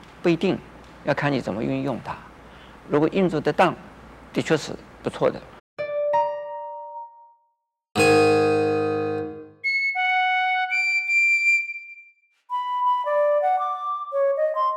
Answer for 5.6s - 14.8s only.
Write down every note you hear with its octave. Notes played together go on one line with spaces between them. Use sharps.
D5
A#5
G#2 D#3 G#5
C#7
F#5
D7
D7
B5
B5
D5
F#5
D6
C#5
D#5
C6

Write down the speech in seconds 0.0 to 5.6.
不一定，要看你怎么运用它。如果运作得当，的确是不错的；